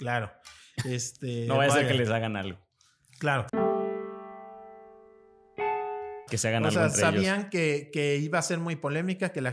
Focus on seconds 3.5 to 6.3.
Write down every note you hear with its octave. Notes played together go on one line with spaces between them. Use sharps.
G3 A3
G#4 F#5 A5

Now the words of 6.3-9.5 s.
Que se hagan o sea, sabían Que, que, iba a ser muy polémica, que la